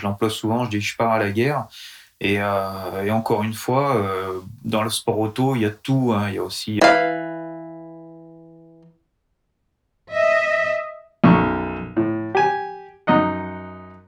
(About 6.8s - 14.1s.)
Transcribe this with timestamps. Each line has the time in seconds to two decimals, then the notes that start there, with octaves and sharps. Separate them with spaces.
6.81 E3 F5
10.12 D#5 E5
11.24 B1 F#2 C#6
11.97 A2
12.35 G4 G#5
13.07 F#2 D#4 D#5 F#5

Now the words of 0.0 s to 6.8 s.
l'emploie souvent. Je dis que je pars à la guerre. Et, euh, et encore une fois, euh, dans le sport auto, il y a tout. Hein. Il y a aussi